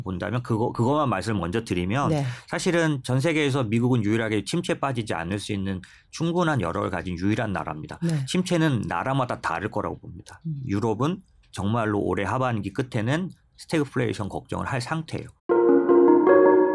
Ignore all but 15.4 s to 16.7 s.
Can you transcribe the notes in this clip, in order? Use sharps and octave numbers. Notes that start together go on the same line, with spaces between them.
F4 A#4
C#4
F4 A#4
D#4
F#4 A#4 C#5
D#4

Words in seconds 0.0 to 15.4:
본다면 그거 그거만 말씀을 먼저 드리면 네. 사실은 전 세계에서 미국은 유일하게 침체에 빠지지 않을 수 있는 충분한 여력을 가진 유일한 나라입니다. 네. 침체는 나라마다 다를 거라고 봅니다. 음. 유럽은 정말로 올해 하반기 끝에는 스태그플레이션 걱정을 할 상태예요.